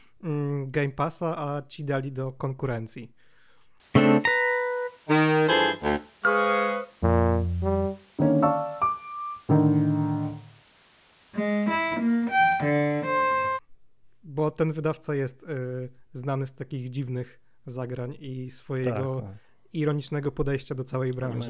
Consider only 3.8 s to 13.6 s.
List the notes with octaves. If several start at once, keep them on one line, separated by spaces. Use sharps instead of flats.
C#3 A3 C4 D4 A4
B4 A#5
D#3
G2 E3 F3 G#4 A4 C5
D2
G#3 G#4 B4 C5 F5 C#6 D#6 F6
F2 A#2
G3
D3 D#3 A#3 C#4
D5 F5 A5 C#6 E6
D6
A2 D3 D#3
G#3
E4
A#3
G5
D3
C5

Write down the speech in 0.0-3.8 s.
mm, Game Passa, a ci dali do konkurencji.